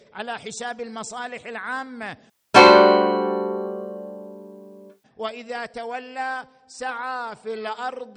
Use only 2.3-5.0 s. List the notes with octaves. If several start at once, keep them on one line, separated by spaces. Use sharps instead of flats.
G3 A3 D4 F#4 G4 C5